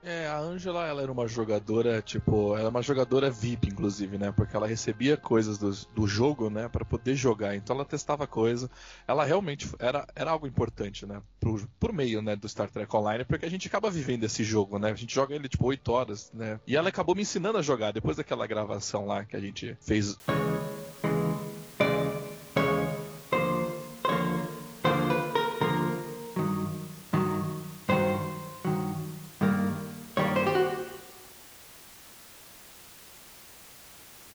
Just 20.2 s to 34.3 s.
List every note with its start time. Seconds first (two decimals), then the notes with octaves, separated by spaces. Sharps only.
20.28 D#2 C#3 E3 G#3 C#5
21.04 D#2 C#3 E3 G#3
21.80 D#2 C#3 E3 G#3 D5
22.56 D#2 C#3 E3 G#3 C#5
23.32 D#2 D3 F3 A#3 C5
24.05 C5
24.09 D#2 D3 F3 A#3 C#5
24.85 D#2 D3 F3 A#3 C5
25.10 B4
25.35 A#4
25.61 D#2 D3 F3 A#3 A#4
26.36 G2 D#3 F#3
27.13 G2 D#3 F#3
27.89 G2 D#3 F#3 C5
28.65 G2 D#3 F#3
29.41 G2 D#3 G3 A#3
30.17 G2 D#3 G3 A#3 C#5
30.36 C5
30.46 G4
30.55 F#4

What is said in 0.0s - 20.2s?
É, a Angela, ela era uma jogadora, tipo, ela é uma jogadora VIP, inclusive, né? Porque ela recebia coisas do, do jogo, né? Pra poder jogar. Então ela testava coisa. Ela realmente era, era algo importante, né? Pro, por meio, né, do Star Trek Online, porque a gente acaba vivendo esse jogo, né? A gente joga ele, tipo, 8 horas, né? E ela acabou me ensinando a jogar, depois daquela gravação lá que a gente fez.